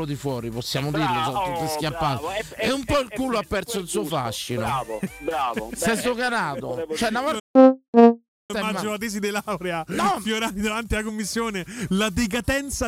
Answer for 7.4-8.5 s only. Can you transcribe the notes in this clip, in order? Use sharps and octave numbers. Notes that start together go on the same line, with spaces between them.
C4
A#3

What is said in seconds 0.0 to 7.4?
di fuori, possiamo Bravo, dirlo, sono tutte schiappate. bravo, è- E, un po' il culo è ha perso il suo fascino. Bravo, bravo. Sdoganato. volevo Cioè, una volta